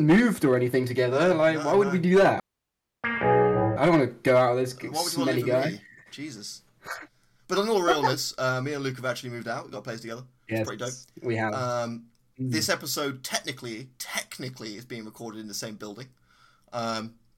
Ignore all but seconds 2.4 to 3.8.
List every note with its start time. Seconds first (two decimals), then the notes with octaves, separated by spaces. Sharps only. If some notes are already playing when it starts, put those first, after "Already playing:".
3.04 A#3
3.21 B1 G#4
3.54 A2